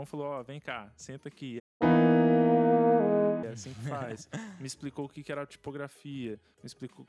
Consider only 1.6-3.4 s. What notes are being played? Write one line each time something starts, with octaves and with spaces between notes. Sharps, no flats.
E3 A#3 B3 D#4
G#3